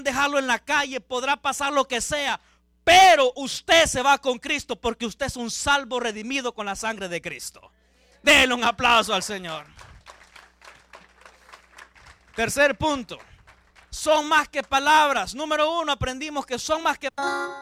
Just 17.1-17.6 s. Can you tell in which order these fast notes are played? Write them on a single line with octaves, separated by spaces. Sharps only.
C#4 F4 G4